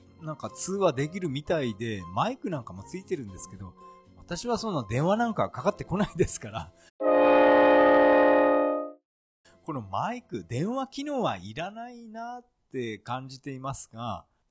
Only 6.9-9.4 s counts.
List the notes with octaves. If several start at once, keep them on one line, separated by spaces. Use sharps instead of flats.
D4 F4 G#4 C5 D#5